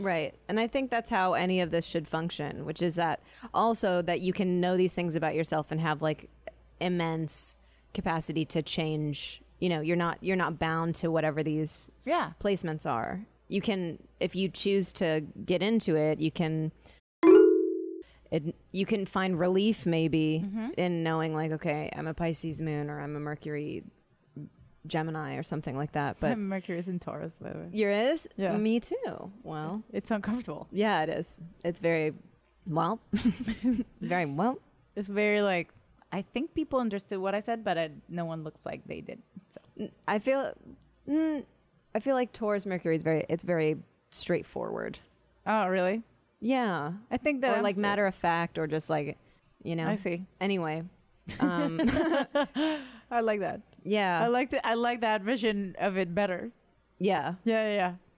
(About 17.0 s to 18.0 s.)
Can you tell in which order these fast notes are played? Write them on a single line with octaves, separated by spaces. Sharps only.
E4 F#4 G#4 A4